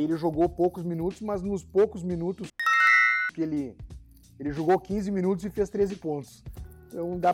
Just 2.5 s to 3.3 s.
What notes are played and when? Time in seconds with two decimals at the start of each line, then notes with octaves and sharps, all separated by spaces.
2.60 A#6
2.66 E6
2.73 C7
2.80 F#6
2.87 B6